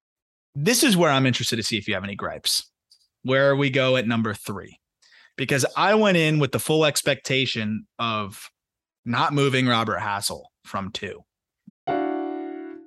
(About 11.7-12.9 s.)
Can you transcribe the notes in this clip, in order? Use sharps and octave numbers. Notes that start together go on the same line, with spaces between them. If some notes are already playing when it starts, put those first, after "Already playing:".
D4 E4 F#4 F5 F#5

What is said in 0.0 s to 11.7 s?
This is where I'm interested to see if you have any gripes. Where we go at number three, because I went in with the full expectation of not moving Robert Hassell from two.